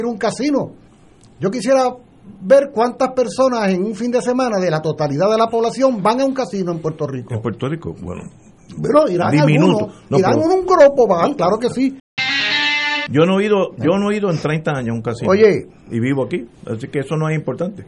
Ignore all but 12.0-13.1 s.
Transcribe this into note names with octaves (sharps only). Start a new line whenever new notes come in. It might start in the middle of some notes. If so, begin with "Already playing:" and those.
C4
C#4
G#3
D4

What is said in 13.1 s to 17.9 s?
Yo no he ido, yo no he ido en 30 años a un casino. Oye. Y vivo aquí, así que eso no es importante.